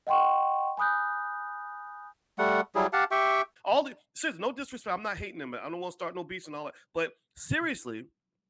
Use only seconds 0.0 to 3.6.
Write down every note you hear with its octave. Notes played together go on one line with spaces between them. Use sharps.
D#5 F#5 G5 C6 C#6
G#5 B5 D#6 F#6 G6
G3 A3 F#5
F#3 G3 E4 G#4
G4 F5 F#5 A5
G4 E5 G5 C#6